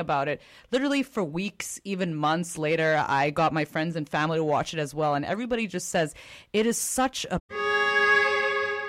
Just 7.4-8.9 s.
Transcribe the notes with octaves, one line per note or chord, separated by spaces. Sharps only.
G#4 C#5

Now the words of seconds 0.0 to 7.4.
about it literally for weeks, even months later. I got my friends and family to watch it as well. And everybody just says it is such a